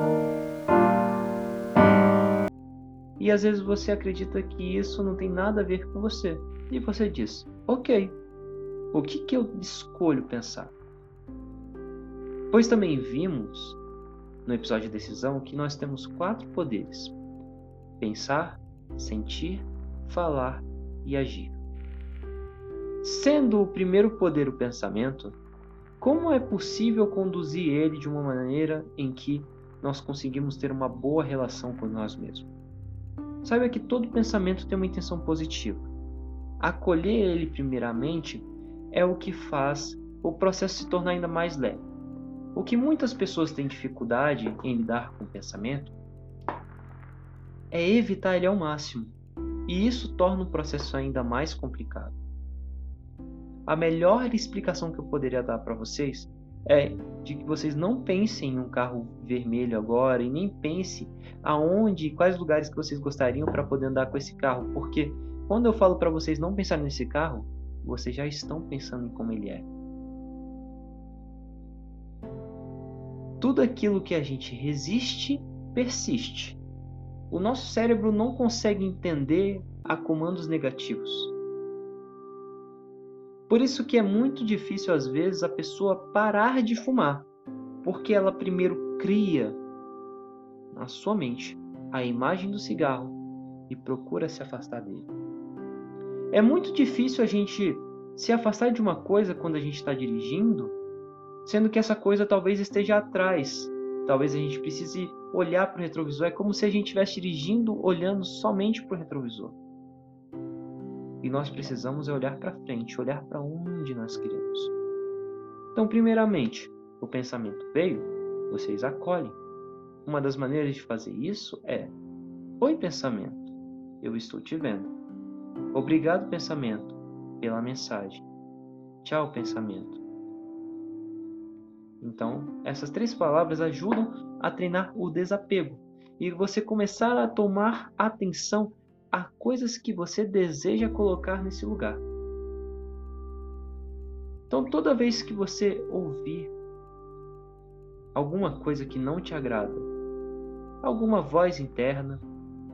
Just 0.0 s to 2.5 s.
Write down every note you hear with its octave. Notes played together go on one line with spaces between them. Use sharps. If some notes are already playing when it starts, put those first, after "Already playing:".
Already playing: D#3 A#3 D4
A#2 G3 D4 F4
G#2 G3 D4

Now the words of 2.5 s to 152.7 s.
e às vezes você acredita que isso não tem nada a ver com você. E você diz: Ok, o que, que eu escolho pensar? Pois também vimos no episódio de decisão que nós temos quatro poderes: pensar, sentir, falar e agir. Sendo o primeiro poder o pensamento, como é possível conduzir ele de uma maneira em que nós conseguimos ter uma boa relação com nós mesmos? Saiba que todo pensamento tem uma intenção positiva. Acolher ele primeiramente é o que faz o processo se tornar ainda mais leve. O que muitas pessoas têm dificuldade em lidar com o pensamento é evitar ele ao máximo, e isso torna o processo ainda mais complicado. A melhor explicação que eu poderia dar para vocês é de que vocês não pensem em um carro vermelho agora e nem pense aonde, quais lugares que vocês gostariam para poder andar com esse carro, porque quando eu falo para vocês não pensarem nesse carro, vocês já estão pensando em como ele é. Tudo aquilo que a gente resiste, persiste. O nosso cérebro não consegue entender a comandos negativos. Por isso que é muito difícil às vezes a pessoa parar de fumar, porque ela primeiro cria na sua mente a imagem do cigarro e procura se afastar dele. É muito difícil a gente se afastar de uma coisa quando a gente está dirigindo, sendo que essa coisa talvez esteja atrás. Talvez a gente precise olhar para o retrovisor. É como se a gente estivesse dirigindo olhando somente para o retrovisor. E nós precisamos é olhar para frente, olhar para onde nós queremos. Então, primeiramente, o pensamento veio, vocês acolhem. Uma das maneiras de fazer isso é: Oi, pensamento, eu estou te vendo. Obrigado, pensamento, pela mensagem. Tchau, pensamento. Então, essas três palavras ajudam a treinar o desapego e você começar a tomar atenção a coisas que você deseja colocar nesse lugar. Então, toda vez que você ouvir alguma coisa que não te agrada, alguma voz interna,